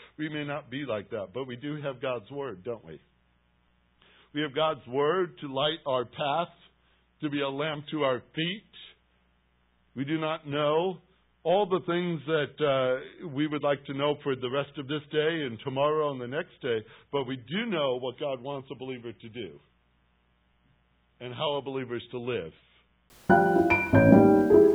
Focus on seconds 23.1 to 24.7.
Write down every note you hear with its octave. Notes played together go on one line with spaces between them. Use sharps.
F3 G3 F5 G5 F#6
E4
D7
A1 C#5 G6
G3 A#3 D#4
E4 G4 G#4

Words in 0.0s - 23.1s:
We may not be like that, but we do have God's word, don't we? We have God's word to light our path, to be a lamp to our feet, we do not know all the things that uh, we would like to know for the rest of this day and tomorrow and the next day, but we do know what God wants a believer to do and how a believer is to live.